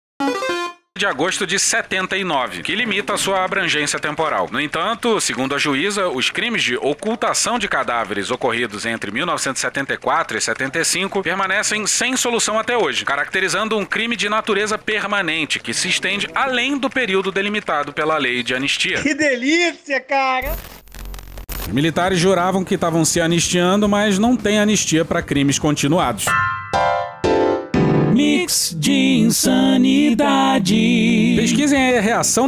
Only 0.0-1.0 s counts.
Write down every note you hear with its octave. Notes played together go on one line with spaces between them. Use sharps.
C#4
B4
G4
C5
F4